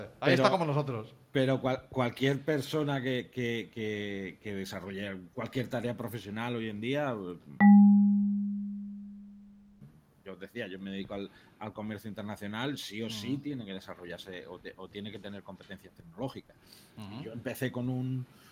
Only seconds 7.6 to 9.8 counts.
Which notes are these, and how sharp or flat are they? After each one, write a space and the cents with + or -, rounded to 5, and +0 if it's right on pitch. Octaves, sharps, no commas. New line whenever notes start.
G#3 -45